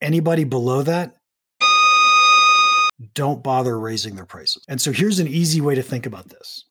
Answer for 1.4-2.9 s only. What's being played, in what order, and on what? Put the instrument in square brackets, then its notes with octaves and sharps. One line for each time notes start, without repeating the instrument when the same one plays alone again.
[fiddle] D#6